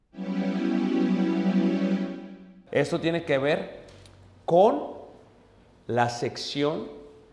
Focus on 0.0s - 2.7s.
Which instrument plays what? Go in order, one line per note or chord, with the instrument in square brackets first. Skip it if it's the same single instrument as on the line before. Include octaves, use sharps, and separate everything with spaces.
[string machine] F#3 G3 B3 C#4 E4 G4